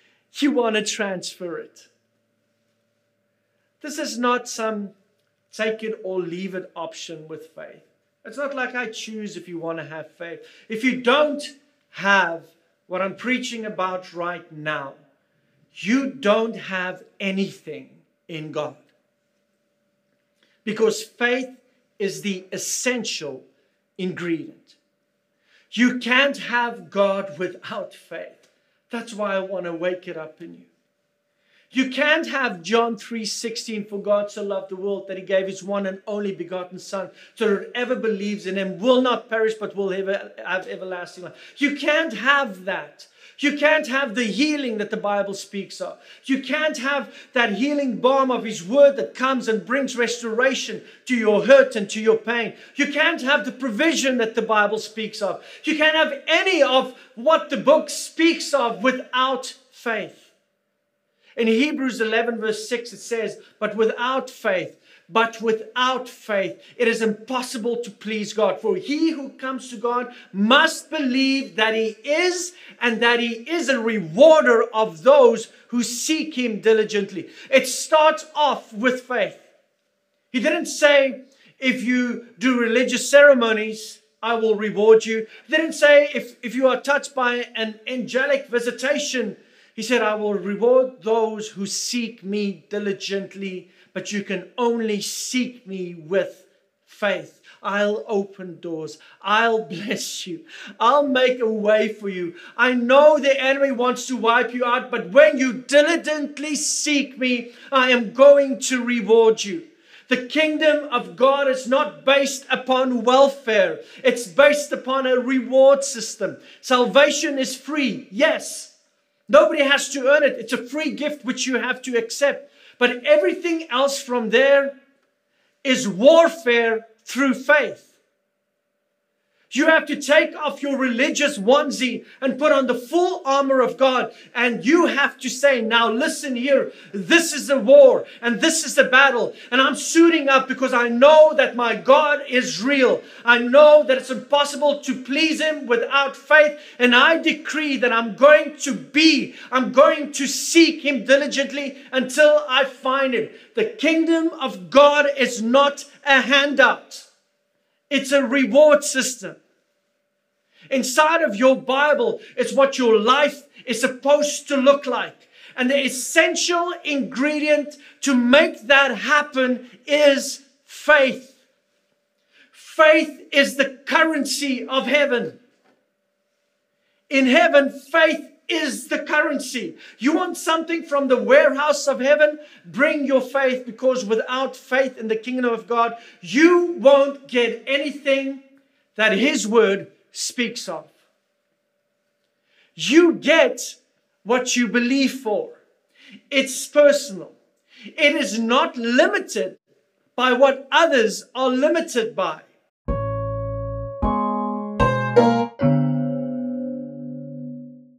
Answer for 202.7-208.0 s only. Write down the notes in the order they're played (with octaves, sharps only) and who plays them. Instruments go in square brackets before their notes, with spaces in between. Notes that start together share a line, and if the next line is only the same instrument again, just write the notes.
[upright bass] A1 [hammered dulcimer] C#5
[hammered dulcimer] G#3 C#6 [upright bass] B3
[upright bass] B2 [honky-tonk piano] C5
[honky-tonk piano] A#3 A#4
[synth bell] D3 B3 D4 C5 C#5